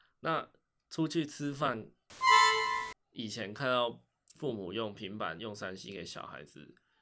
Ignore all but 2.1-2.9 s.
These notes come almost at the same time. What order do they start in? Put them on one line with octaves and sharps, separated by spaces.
C6 B5 A4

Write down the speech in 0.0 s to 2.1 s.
那出去吃饭，